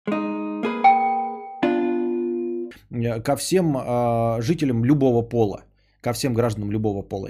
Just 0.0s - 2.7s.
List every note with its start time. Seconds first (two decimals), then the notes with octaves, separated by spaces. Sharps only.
0.07 G#3 D#4
0.63 A#3 G#4 B4
0.84 G5
1.63 B3 D4 F4